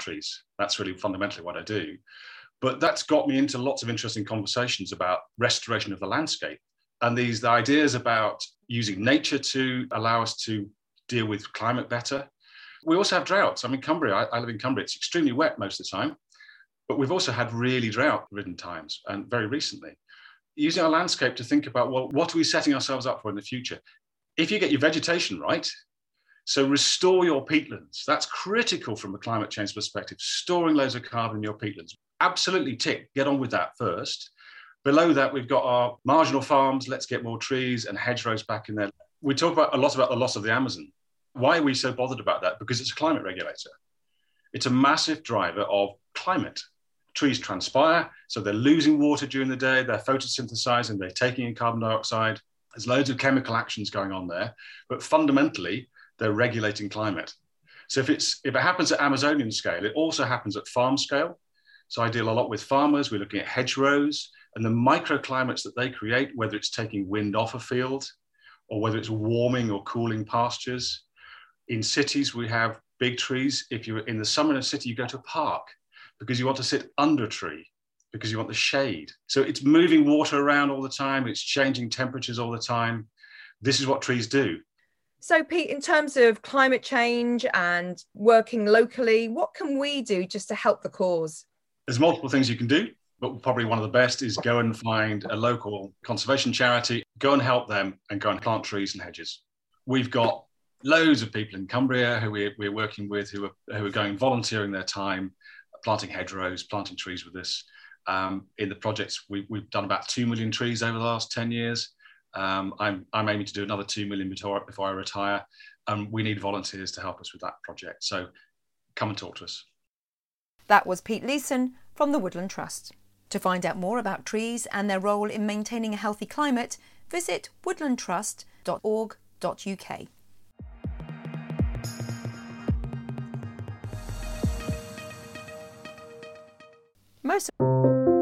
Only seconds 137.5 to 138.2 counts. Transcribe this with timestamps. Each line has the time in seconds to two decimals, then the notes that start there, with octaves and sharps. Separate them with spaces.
137.60 C3
137.84 C4
138.07 F4